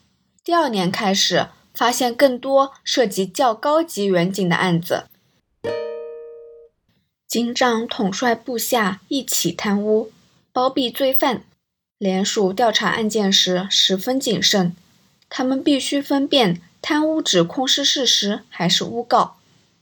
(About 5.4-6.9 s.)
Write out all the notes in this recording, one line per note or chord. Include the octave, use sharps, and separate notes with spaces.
A#4 D5 D#5